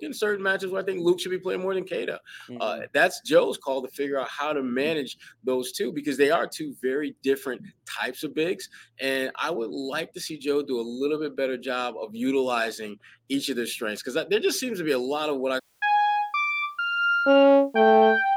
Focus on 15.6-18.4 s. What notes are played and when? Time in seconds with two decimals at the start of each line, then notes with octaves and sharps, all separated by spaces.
15.82 G#5
16.34 D6
16.79 F6
17.27 C#4
17.75 A3 G5